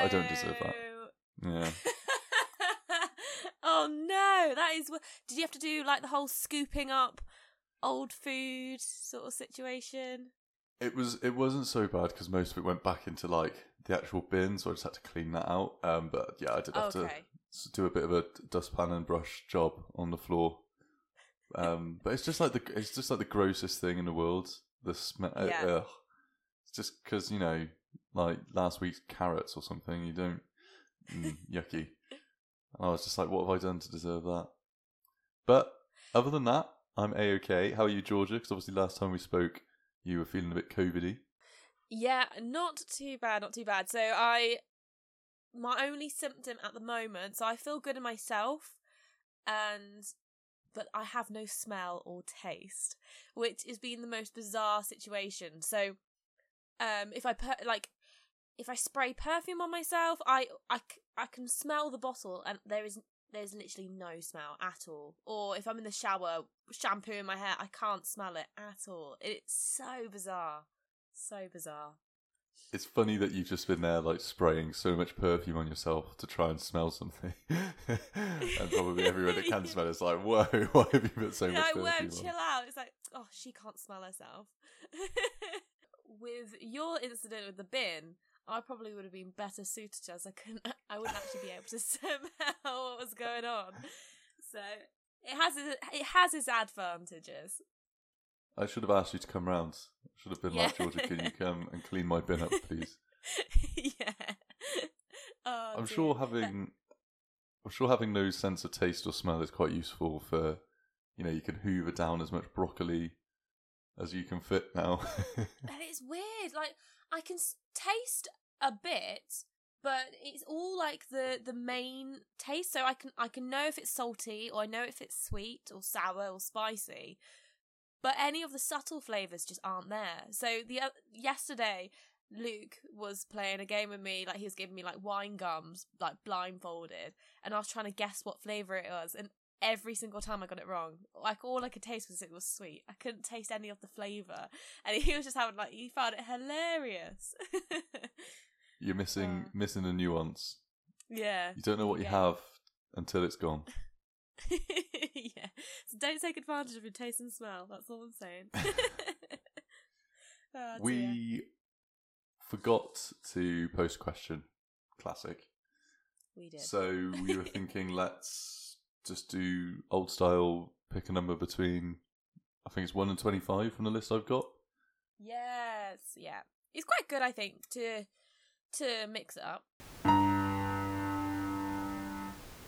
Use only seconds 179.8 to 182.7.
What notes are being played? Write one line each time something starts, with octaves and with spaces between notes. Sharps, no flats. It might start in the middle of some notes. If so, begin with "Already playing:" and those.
G2 A#5